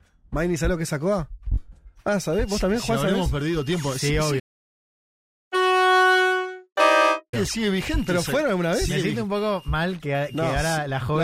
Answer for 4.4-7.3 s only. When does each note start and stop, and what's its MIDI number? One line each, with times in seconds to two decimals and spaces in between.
5.54 6.59 66
6.78 7.12 63
6.78 7.12 64
6.78 7.12 67
6.78 7.12 72
6.78 7.12 74
6.78 7.12 75